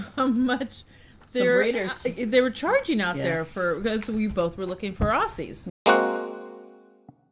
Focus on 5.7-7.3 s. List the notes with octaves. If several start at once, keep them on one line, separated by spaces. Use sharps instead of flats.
G#3 A#3 C4 F#4 F#5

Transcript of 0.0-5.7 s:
how much they were, uh, they were charging out Yeah. there for because we both were looking for Aussies.